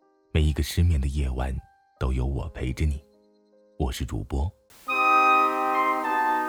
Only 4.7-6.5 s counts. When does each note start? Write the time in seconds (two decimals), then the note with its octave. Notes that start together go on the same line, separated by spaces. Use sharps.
4.88 C4 D#4 G4 D#6
5.73 C6
6.01 B3 D#4 F#4 A5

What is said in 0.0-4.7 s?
每一个失眠的夜晚都有我陪着你。我是主播